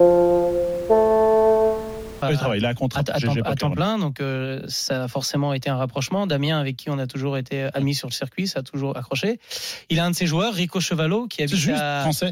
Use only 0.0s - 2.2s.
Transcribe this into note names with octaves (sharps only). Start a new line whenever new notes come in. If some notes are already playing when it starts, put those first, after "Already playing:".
Already playing: F3
A3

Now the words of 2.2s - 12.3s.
à- Il travaille, il a un contrat à, à temps, GG à Poker temps One. plein, donc euh, ça a forcément été un rapprochement. Damien, avec qui on a toujours été amis sur le circuit, ça a toujours accroché. Il a un de ses joueurs, Rico Chevalot, qui habite juste, à, français.